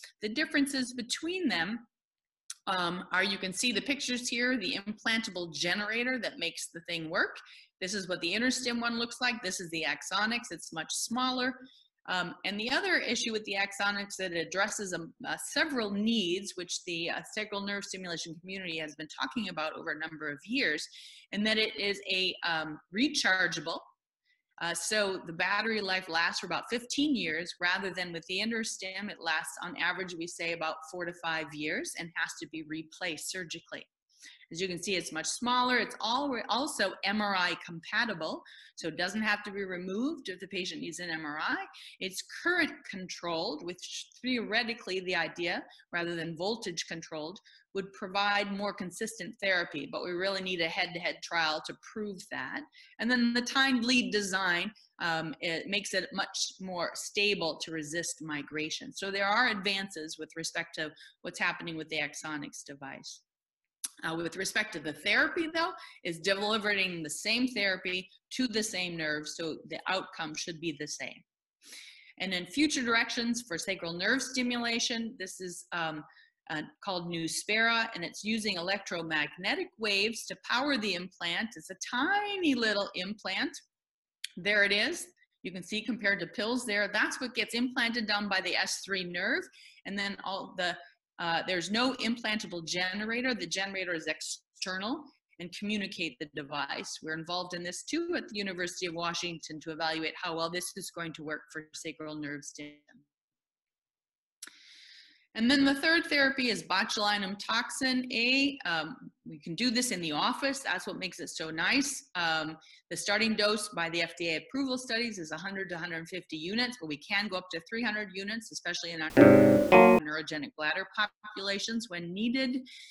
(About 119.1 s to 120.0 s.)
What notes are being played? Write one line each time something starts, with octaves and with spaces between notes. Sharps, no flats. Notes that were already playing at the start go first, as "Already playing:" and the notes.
G#2 C3 D4 F4 C#5
F#3 A#3 A5 C6 D#7